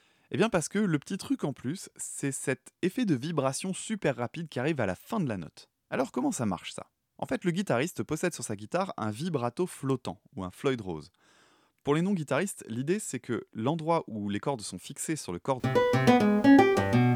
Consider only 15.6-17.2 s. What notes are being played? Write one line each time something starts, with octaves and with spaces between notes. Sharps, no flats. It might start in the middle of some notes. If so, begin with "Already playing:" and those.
C3
B4
C3
B3
G#3
C#4
G4
G2
B2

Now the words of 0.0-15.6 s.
Eh bien parce que le petit truc en plus, c'est cet effet de vibration super rapide qui arrive à la fin de la note. Alors comment ça marche ça? En fait, le guitariste possède sur sa guitare un vibrato flottant, ou un Floyd Rose. Pour les non-guitaristes, l'idée c'est que l'endroit où les cordes sont fixées sur le corps